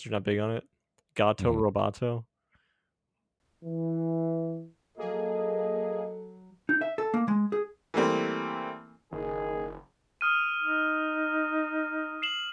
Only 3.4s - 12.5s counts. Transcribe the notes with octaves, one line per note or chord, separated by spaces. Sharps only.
E3
F#3 A#3 G#4 A4 D#5
D#4
E5
A4
A#3
G#3
G#4
E3 G3 A3 A#3 C4
F#1 D#3 G#4
D#6 F6 D#7
D#4
C7 E7 F#7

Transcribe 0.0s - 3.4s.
you're not big on it. Gato Mhm. Roboto.